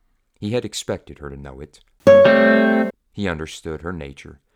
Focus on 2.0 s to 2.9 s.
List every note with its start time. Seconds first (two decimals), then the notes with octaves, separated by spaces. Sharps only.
2.07 C#5
2.25 G3 A3 C4